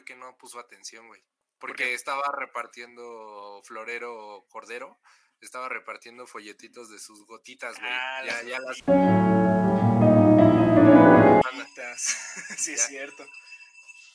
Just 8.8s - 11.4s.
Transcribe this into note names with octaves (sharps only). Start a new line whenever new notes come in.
F#3 C#4 C#5
A2
A2
A2
G3
A#2
A#2 D#4 D#5
A#2
F3 E4 E5
F3 D#4 D#5
A2 D4 D5
C#4 C#5
F3 B3 B4
G4
A2 G#3 G#4